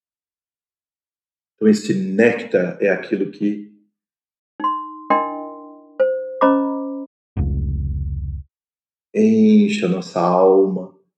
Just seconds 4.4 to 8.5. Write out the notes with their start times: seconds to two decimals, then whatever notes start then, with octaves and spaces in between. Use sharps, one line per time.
4.60 D#4 C6
5.10 D4 E4 A#4 D#5 G5 C6
6.00 C5
6.41 C#4 C5 D#5 A#5 B5 D6
7.37 F1 C#2